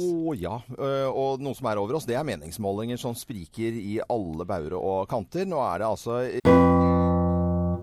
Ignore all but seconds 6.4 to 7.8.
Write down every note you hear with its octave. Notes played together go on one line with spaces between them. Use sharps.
F2 B4